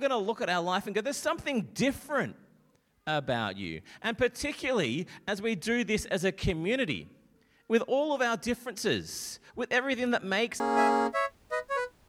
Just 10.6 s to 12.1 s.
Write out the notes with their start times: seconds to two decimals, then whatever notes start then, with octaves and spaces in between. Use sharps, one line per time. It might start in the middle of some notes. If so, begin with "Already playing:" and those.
Already playing: A#3 C#4 G#4
10.76 E5 G#5
11.14 C#5 E5
11.51 B4 D#5
11.70 C#5
11.76 B4